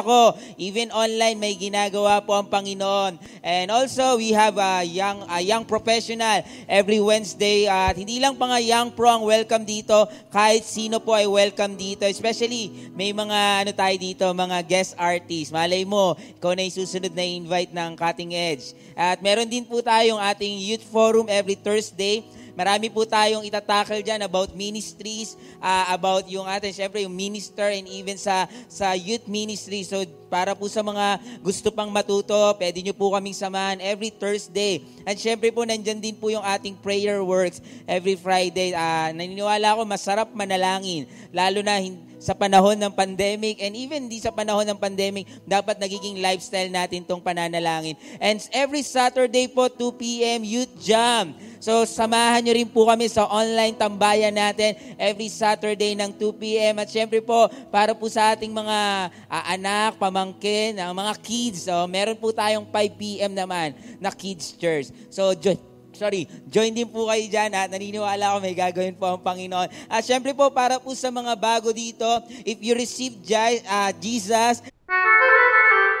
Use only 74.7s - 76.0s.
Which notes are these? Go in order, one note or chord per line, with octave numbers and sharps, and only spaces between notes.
F#4
A4
C5
A4
B4
A4
A4
G4